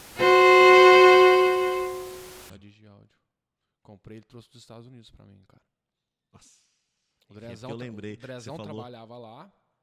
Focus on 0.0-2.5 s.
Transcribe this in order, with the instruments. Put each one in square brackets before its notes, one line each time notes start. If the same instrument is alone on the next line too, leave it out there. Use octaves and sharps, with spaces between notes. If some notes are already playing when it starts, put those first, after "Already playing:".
[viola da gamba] F#4 C5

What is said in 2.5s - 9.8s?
da Digiaudio. Comprei, ele trouxe dos Estados Unidos pra mim, cara. Nossa. O É Drezão, porque eu lembrei, o Drezão trabalhava lá,